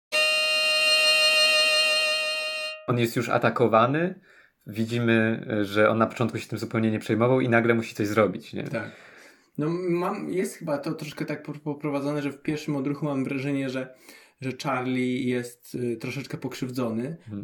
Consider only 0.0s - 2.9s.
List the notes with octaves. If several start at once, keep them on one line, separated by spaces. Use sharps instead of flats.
D#5 F6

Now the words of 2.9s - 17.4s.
on jest już atakowany, widzimy, że on na początku się tym zupełnie nie przejmował i nagle musi coś zrobić, nie? Tak. No mam, jest chyba to troszkę tak poprowadzone, że w pierwszym odruchu mam wrażenie, że że Charlie jest y, troszeczkę pokrzywdzony, hmm.